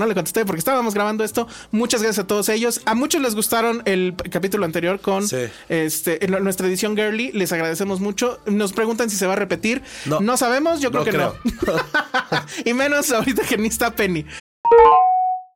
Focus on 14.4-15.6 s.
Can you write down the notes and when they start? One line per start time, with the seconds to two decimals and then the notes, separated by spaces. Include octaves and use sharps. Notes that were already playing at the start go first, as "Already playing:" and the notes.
14.65 A#5
14.72 A#4
14.78 A5
14.85 C6
14.92 F#5